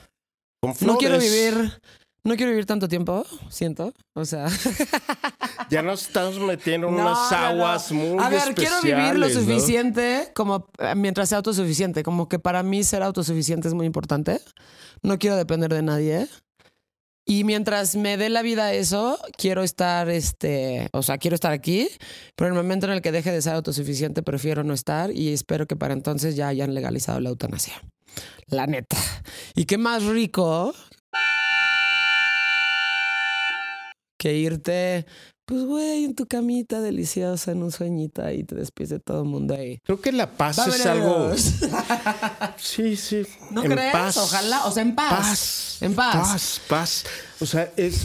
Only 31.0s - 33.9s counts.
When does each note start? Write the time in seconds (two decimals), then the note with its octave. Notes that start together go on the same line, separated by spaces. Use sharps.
31.14 G5 A5 F6 F#6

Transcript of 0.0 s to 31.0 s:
Con no quiero vivir, no quiero vivir tanto tiempo, siento. O sea, Ya nos estamos metiendo en No, unas no, no. aguas muy A ver, quiero vivir lo suficiente como eh, mientras sea autosuficiente. Como que para mí ser autosuficiente es muy importante. No quiero depender de nadie. Y mientras me dé la vida eso, quiero estar, este, o sea, quiero estar aquí, pero en el momento en el que deje de ser autosuficiente, prefiero no estar y espero que para entonces ya hayan legalizado la eutanasia. La neta. Y qué más rico